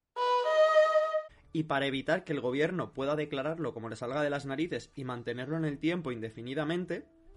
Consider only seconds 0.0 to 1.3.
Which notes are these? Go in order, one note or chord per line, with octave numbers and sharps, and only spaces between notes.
B4
D#5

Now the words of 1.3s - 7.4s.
Y para evitar que el gobierno pueda declararlo como le salga de las narices y mantenerlo en el tiempo indefinidamente,